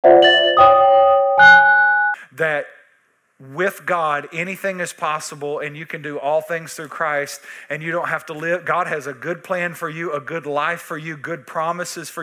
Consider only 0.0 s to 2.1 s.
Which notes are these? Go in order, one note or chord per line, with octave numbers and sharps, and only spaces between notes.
F4 C5 D5 E5 F#5
A6 F#7
C#5 G5 D#6
G#5 F#6